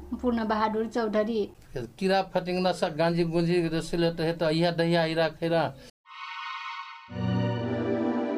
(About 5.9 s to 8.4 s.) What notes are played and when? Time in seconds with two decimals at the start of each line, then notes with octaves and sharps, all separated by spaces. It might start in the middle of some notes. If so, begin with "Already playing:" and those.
6.04 A#5 C6 C#6 D#6 E6 F#6
7.07 F#2 A#2 B3 D5 A#5 F#6
7.53 A#3 B3 D4 E4 G4 D5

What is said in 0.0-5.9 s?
पूर्ण बहादुर चौधरी। किरा फटिंगना सा गांजी गुंजी रसिल त त इहा दहिया इरा खैरा